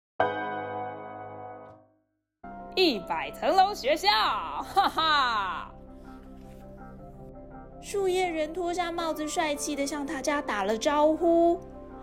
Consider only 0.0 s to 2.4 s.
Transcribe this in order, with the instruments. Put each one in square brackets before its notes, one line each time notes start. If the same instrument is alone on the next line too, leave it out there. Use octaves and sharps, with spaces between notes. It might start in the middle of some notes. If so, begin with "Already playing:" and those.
[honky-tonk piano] G#1 G#4 B4 F#5 G6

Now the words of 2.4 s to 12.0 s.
一百层楼学校，哈哈！树叶人脱下帽子，帅气的向大家打了招呼。